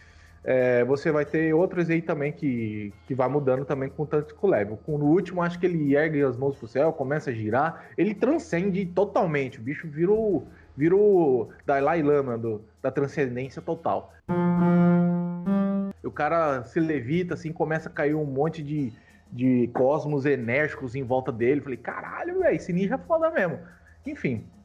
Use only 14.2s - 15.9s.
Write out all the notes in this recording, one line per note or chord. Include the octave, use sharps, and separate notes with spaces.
F3
F3
G3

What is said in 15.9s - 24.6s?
O cara se levita, assim, começa a cair um monte de, de cosmos enérgicos em volta dele. Falei, caralho, velho, esse ninja é foda mesmo. Enfim,